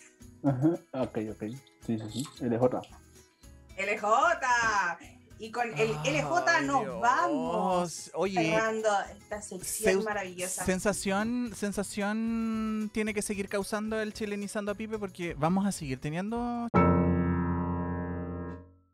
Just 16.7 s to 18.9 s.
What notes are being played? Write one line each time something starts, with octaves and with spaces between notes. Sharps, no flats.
F#1 F2 E6 C#7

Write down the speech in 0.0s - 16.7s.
Ajá, ok, ok. Sí, sí, sí. LJ. LJ. Y con el LJ Ay, nos Dios. vamos. Oye, Cerrando esta sección Se- maravillosa. Sensación, sensación tiene que seguir causando el chilenizando a Pipe porque vamos a seguir teniendo